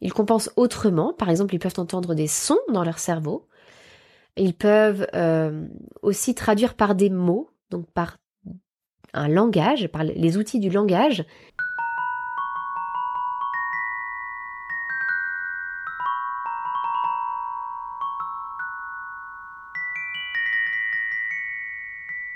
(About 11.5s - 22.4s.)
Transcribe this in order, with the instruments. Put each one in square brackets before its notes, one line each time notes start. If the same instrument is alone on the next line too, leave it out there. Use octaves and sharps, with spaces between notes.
[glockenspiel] F#6
A#5
B5
C#6
C#6
A#5
B5
B5
C#6
A#6
B6
A#6
G6
G6
F#6
E6
B5
C#6
A#5
B5
C#6
A#5
B5
A#5
C#6
E6
F#6
B6
D7
F#7
A#6
B6
A#6
A#6
B6
A#6
B6
C#7
B6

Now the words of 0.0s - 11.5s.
Ils compensent autrement. Par exemple, ils peuvent entendre des sons dans leur cerveau. Ils peuvent euh, aussi traduire par des mots, donc par un langage, par les outils du langage,